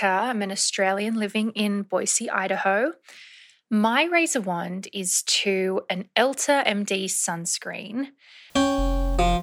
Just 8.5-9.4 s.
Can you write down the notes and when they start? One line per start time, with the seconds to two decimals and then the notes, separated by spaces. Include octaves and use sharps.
8.56 C#4 G5
8.78 F1
9.19 F3